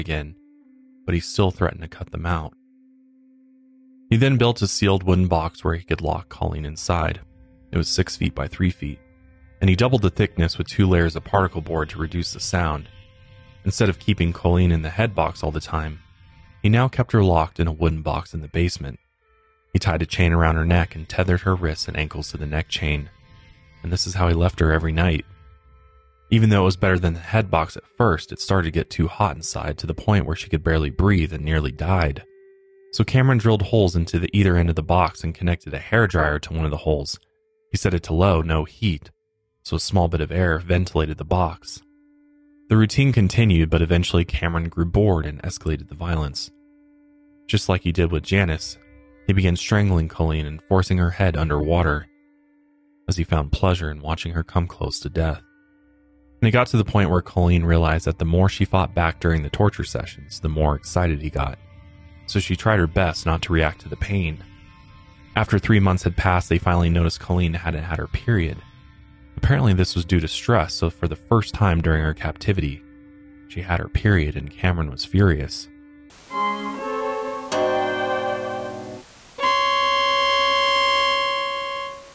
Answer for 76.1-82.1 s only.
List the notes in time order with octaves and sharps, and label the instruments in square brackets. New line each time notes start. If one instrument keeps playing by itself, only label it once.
[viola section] G#3 C#4 C6
C4 A4 C#5
[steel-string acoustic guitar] G#2 B2 D4 [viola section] C5 D5 G5
[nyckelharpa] C#5 C6